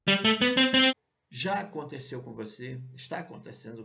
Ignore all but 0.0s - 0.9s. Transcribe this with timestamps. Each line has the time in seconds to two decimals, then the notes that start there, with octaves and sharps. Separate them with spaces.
0.08 G3
0.25 A3
0.41 B3
0.57 C4
0.74 C4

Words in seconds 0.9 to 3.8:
Já aconteceu com você? Está acontecendo